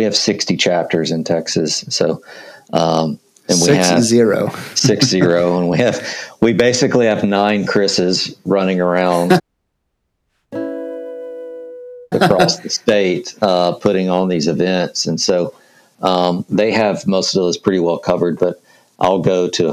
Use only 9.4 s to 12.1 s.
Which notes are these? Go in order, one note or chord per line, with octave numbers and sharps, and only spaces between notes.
C#4 E4 B4